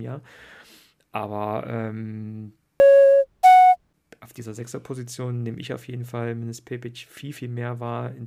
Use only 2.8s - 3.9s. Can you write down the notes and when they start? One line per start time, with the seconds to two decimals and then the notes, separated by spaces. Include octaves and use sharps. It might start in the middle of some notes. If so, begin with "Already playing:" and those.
Already playing: C#5
3.44 F#5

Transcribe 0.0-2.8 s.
Jahr. Aber ähm,